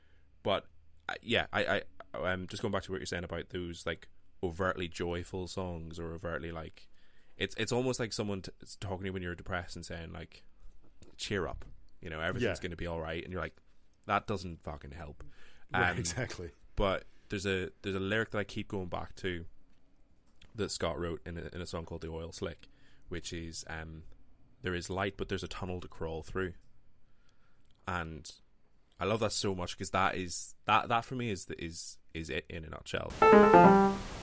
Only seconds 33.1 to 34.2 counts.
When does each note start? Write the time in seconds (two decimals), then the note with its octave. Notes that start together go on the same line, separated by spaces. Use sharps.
33.22 A4
33.32 G#3
33.43 A4
33.53 F3
33.64 G3